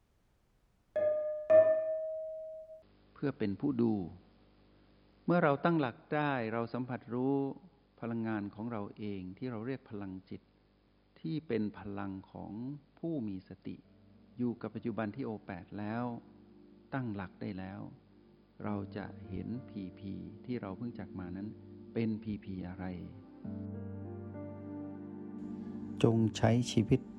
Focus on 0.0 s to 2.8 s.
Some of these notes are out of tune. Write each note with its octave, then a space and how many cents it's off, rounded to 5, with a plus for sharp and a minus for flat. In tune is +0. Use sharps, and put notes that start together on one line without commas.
D#5 -40
D#5 +35